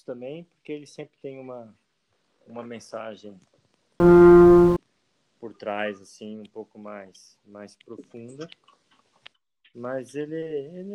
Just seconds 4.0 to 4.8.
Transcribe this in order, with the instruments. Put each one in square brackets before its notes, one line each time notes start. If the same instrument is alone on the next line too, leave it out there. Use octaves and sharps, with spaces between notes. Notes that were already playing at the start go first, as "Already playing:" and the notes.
Already playing: [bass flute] F3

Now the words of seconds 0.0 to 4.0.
também, porque ele sempre tem uma, uma mensagem